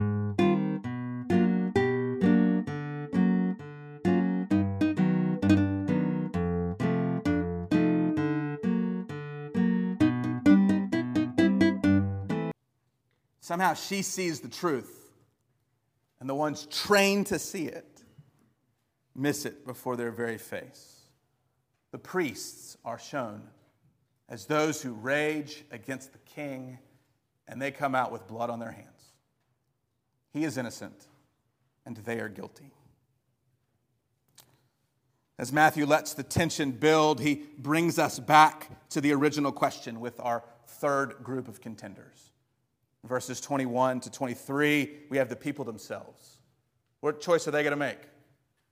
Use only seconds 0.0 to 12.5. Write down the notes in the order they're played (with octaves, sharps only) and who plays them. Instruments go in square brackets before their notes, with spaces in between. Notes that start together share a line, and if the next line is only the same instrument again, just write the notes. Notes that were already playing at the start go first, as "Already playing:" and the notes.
Already playing: [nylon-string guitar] G#2
D#3 G3 C4 F4
B2
F#3 A#3 D4 F4
B2 G4
F#3 A#3 D4
D3
F#3 A#3 C#4
D3
F#3 A#3 C#4 F4
G2 D#4
D#4
D#3 F#3 B3
G2 D4
D#4
D4
D#3 F#3 B3
F2
C3 F3 A3
F2 D4
C3 F3 A3 D#4
D3
F#3 A#3
D3
F#3 A#3
B2 D#4
D#4
G3 C4 D4
D#4
B2 E4
D#4
G3 C4 E4
E4
G2 D4
E3 A3 C4 D4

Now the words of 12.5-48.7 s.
Somehow she sees the truth, and the ones trained to see it miss it before their very face. The priests are shown as those who rage against the king, and they come out with blood on their hands. He is innocent, and they are guilty. As Matthew lets the tension build, he brings us back to the original question with our third group of contenders. Verses 21 to 23, we have the people themselves. What choice are they going to make?